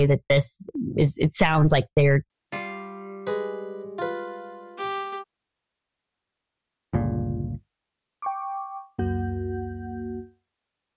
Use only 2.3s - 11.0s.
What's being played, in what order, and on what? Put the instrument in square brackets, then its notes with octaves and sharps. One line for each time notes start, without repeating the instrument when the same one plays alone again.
[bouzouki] G3 [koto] F4 F5
[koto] G#3 [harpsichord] B4
[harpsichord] F4 B4
[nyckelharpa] G4
[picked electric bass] G1 C#2 A#2
[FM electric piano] G5 C#6 D6
C#2 F#2 A#3 F#4 F#5 G6